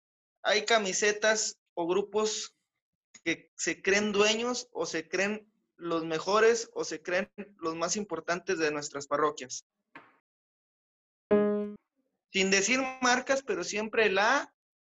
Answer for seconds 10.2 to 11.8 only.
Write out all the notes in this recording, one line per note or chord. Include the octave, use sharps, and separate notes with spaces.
G#3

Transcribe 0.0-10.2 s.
hay camisetas o grupos que se creen dueños o se creen los mejores o se creen los más importantes de nuestras parroquias